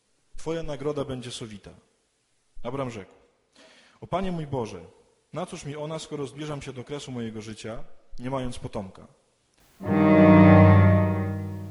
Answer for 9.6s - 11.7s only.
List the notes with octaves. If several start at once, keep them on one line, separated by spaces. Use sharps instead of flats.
G2 D#3 F#3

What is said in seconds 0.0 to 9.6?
Twoja nagroda będzie sowita. Abram rzekł, o Panie mój Boże, na cóż mi ona, skoro zbliżam się do kresu mojego życia, nie mając potomka?